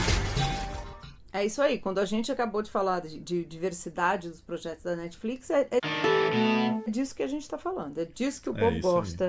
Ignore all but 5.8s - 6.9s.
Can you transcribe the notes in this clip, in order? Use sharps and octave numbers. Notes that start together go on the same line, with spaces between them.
D#3 D4
E3 C#4 G4 A4
B2 A3 B3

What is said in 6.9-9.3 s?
disso que a gente está falando. É disso que o é povo gosta.